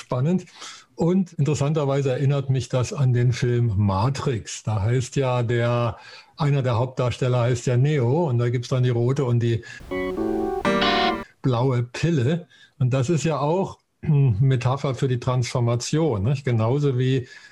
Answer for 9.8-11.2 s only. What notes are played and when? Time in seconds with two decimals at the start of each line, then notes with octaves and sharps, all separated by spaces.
9.91 F#3 C#4 B5 C#6
10.17 A2 F#4 G4
10.65 E2 G3 A#3
10.82 D2 F4 F#4 C6
11.03 A2